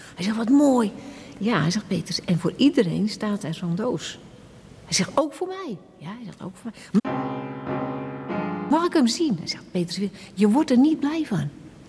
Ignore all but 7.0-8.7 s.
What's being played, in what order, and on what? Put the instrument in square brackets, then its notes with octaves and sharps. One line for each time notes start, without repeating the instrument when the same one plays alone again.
[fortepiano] C#2 B2 G#3 C4
C#2 B2 G#3 C4
G2 D3 F3 G#3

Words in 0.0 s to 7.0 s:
Hij zegt, wat mooi. Ja, hij zegt Peters, en voor iedereen staat er zo'n doos. Hij zegt, ook voor mij. Ja, hij zegt, ook voor mij.